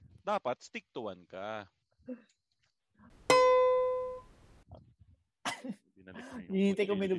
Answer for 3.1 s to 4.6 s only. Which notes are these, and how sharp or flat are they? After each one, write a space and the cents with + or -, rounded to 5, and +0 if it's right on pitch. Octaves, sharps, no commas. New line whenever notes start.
B4 +45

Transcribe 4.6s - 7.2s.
Binalik na yung Hinihintay ko may kutsilyo.